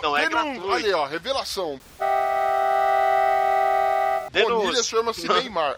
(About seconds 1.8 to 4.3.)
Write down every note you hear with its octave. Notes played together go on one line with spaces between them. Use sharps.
G4 D#5 E5 F#5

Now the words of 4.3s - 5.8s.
Denúncia. Bonilha chama-se. Neymar.